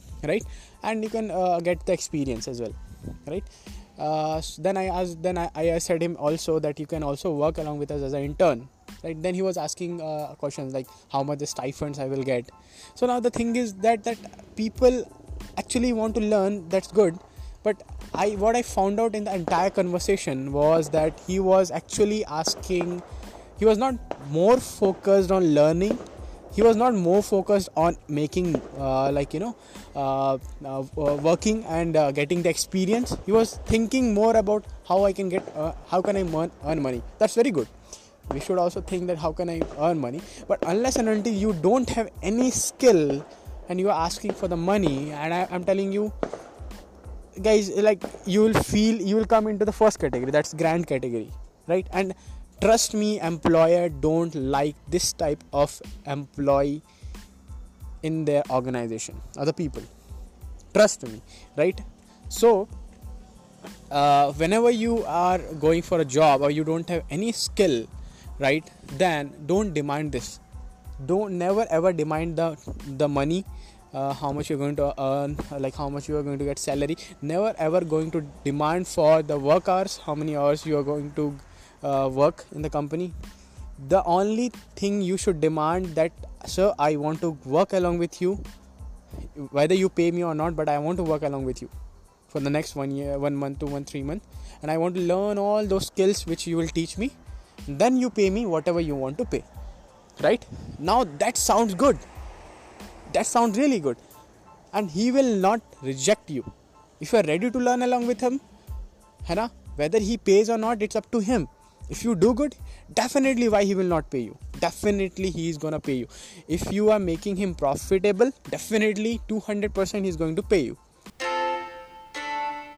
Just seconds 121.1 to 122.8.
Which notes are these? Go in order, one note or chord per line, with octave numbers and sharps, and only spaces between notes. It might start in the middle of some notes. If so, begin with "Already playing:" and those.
C4 F4 A4
A3 D4 A4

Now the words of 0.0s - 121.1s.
right? And you can uh, get the experience as well right uh, then i asked then I, I said him also that you can also work along with us as an intern. Right then he was asking uh, questions like how much the stipends i will get. So now the thing is that that people actually want to learn that's good. But I what I found out in the entire conversation was that he was actually asking he was not more focused on learning he was not more focused on making uh, like you know uh, uh, working and uh, getting the experience. He was thinking more about how i can get uh, how can i earn, earn money. That's very good. We should also think that how can i earn money. But unless and until you don't have any skill and you are asking for the money and I, i'm telling you guys like you will feel you will come into the first category. That's grand category right? And trust me employer don't like this type of employee in their organization other people. Trust me right? So uh, whenever you are going for a job or you don't have any skill right then don't demand this. Don't never ever demand the the money uh, how much you're going to earn like how much you are going to get salary. Never ever going to demand for the work hours how many hours you are going to uh, work in the company the only thing you should demand that sir i want to work along with you whether you pay me or not but i want to work along with you for the next one year one month two month three month and i want to learn all those skills which you will teach me then you pay me whatever you want to pay. Right? Now that sounds good. That sounds really good. And he will not reject you. If you are ready to learn along with him hai na, whether he pays or not it's up to him if you do good definitely why he will not pay you? Definitely he is gonna pay you. If you are making him profitable definitely 200% he's going to pay you.